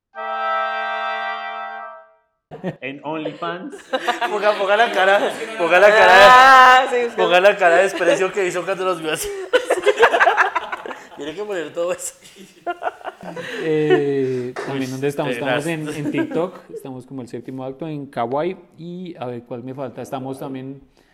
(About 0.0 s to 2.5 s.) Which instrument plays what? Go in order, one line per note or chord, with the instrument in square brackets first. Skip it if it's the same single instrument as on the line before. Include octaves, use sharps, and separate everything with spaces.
[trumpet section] A3 E5 F5 G5 A#5 D6